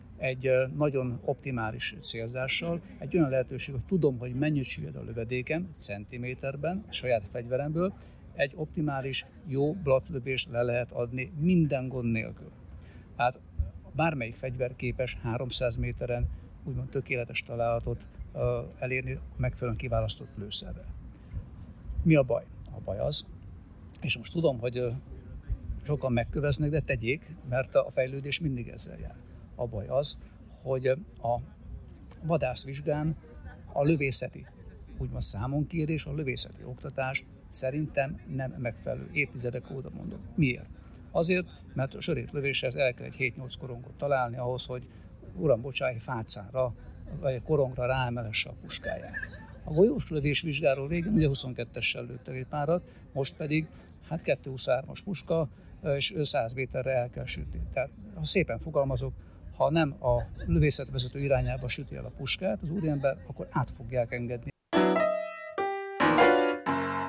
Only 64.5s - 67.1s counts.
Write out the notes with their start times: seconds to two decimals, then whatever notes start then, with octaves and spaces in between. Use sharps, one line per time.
64.73 F#3 B3 D4 E4
64.96 D#5 E5
65.58 G4
66.00 A#1 E2 D#3
66.18 D4 F4 F#4 B4 C#5 F5
66.66 F#1 F#2